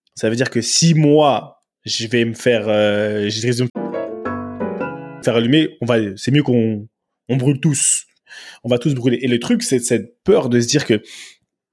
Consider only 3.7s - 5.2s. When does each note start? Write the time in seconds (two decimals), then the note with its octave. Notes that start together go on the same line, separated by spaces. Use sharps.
3.75 E3 G3 A#3 B3 D4 F4
3.91 E4 A#4 C5 C#5 D#5 E5
4.07 A3 F4
4.25 G1 B4 C#6 E6 G#6
4.60 F#3 G#3 A#3 G4 B4 D5
4.80 C#3 E3 E4 B4 F6 E7